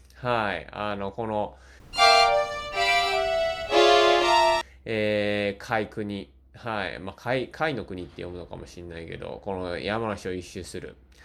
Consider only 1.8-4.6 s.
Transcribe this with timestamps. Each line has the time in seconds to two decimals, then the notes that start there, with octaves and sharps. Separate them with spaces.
1.97 A#4 E5 F5 G5 D6 F6
2.28 D5
2.75 G4 F5 B5 E6 D7
3.12 E5 F#5
3.69 F4 G#4 C#5 D5 E5
4.23 E5 A5 A#5 D6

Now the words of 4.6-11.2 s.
えー、海国。はい。まあ、海、海の国って読むのかもしんないけど、この山梨を一周する。